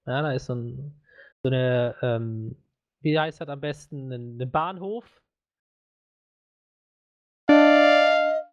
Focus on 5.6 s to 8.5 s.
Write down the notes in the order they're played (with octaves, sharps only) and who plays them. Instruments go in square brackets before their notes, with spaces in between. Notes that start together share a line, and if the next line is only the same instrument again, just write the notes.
[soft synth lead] D4 [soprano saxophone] D5 [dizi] D#5 [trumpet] F5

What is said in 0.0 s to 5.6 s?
Ja, da ist so ein so eine, ähm, wie heißt das am besten, einen Bahnhof.